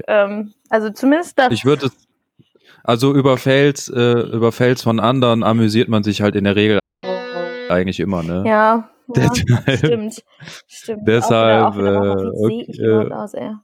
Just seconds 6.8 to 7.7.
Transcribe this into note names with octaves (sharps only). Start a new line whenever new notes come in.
F#3 B3
F3